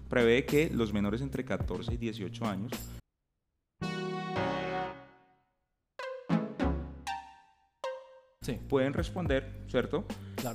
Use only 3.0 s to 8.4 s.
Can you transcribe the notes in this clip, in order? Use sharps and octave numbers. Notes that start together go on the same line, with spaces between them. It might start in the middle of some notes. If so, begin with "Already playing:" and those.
E3 G3 A#3 F#4
C2 C#4
B4 C5
C#3 E3 F3 G#3 A3
C#2 E3 F3 B3 C#4
G5 A5 A#5
C5 A#5